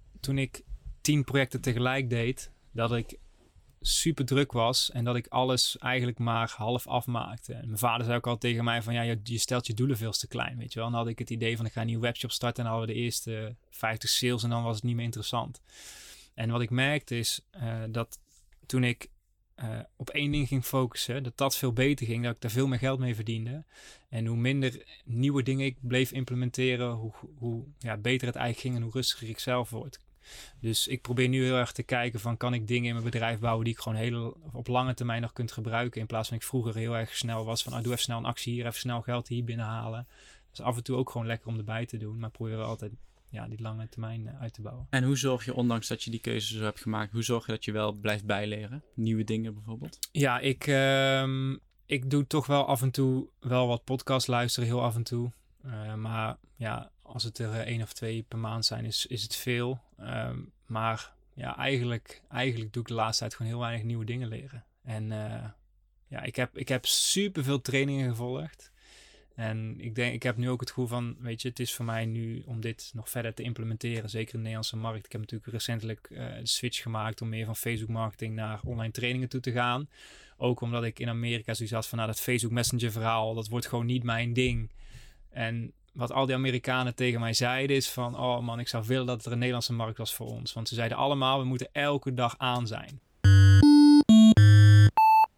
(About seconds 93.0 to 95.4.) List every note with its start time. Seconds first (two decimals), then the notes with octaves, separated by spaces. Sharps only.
93.24 G2
93.63 D4
94.09 A3
94.37 G#2
94.97 A5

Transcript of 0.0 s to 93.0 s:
toen ik tien projecten tegelijk deed, dat ik super druk was en dat ik alles eigenlijk maar half afmaakte. En mijn vader zei ook al tegen mij van ja, je, je stelt je doelen veel te klein, weet je wel. En dan had ik het idee van ik ga een nieuwe webshop starten en dan hadden we de eerste 50 sales en dan was het niet meer interessant. En wat ik merkte is uh, dat toen ik uh, op één ding ging focussen, dat dat veel beter ging, dat ik daar veel meer geld mee verdiende. En hoe minder nieuwe dingen ik bleef implementeren, hoe, hoe ja, beter het eigenlijk ging en hoe rustiger ik zelf word. Dus ik probeer nu heel erg te kijken van kan ik dingen in mijn bedrijf bouwen die ik gewoon heel, op lange termijn nog kunt gebruiken. In plaats van ik vroeger heel erg snel was van ah, doe even snel een actie hier, even snel geld hier binnenhalen. Dus af en toe ook gewoon lekker om erbij te doen. Maar probeer wel altijd ja, die lange termijn eh, uit te bouwen. En hoe zorg je, ondanks dat je die keuze zo hebt gemaakt, hoe zorg je dat je wel blijft bijleren? Nieuwe dingen bijvoorbeeld? Ja, ik, uh, ik doe toch wel af en toe wel wat podcast luisteren, heel af en toe. Uh, maar ja, als het er één of twee per maand zijn, is, is het veel. Uh, maar ja, eigenlijk, eigenlijk doe ik de laatste tijd gewoon heel weinig nieuwe dingen leren. En uh, ja, ik heb, ik heb super veel trainingen gevolgd. En ik denk, ik heb nu ook het gevoel van, weet je, het is voor mij nu om dit nog verder te implementeren, zeker in de Nederlandse markt. Ik heb natuurlijk recentelijk uh, de switch gemaakt om meer van Facebook marketing naar online trainingen toe te gaan. Ook omdat ik in Amerika zoiets had van, nou, dat Facebook Messenger verhaal, dat wordt gewoon niet mijn ding. En wat al die Amerikanen tegen mij zeiden is van, oh man, ik zou willen dat er een Nederlandse markt was voor ons. Want ze zeiden allemaal, we moeten elke dag aan zijn.